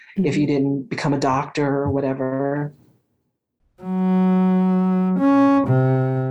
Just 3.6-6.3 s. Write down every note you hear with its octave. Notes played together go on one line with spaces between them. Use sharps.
F#3
C#4
C3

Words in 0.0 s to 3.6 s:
mm-hmm. if you mm-hmm. didn't become a doctor or whatever.